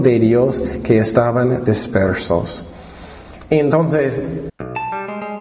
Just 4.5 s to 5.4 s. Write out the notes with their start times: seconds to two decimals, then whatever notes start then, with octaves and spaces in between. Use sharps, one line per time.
4.60 B1
4.76 A5
4.92 G3
5.08 G#3
5.22 G#3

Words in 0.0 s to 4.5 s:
de Dios que estaban dispersos. Entonces,